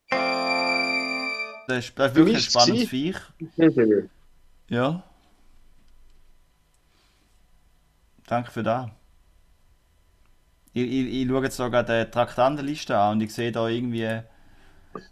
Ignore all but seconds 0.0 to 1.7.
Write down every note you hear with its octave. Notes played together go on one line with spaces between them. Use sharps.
F3 A3 C4 D5 D#6 D7